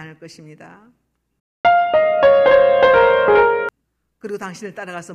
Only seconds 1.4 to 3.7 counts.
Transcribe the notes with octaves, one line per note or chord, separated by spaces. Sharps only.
F5
D#5
C#5
C5
C#5
C5
A#4
G#4
A#4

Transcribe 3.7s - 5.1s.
그리고 당신을 따라가서